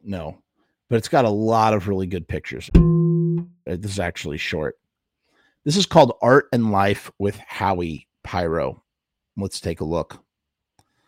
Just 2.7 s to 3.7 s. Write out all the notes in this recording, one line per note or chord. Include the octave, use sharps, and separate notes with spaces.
E3 F4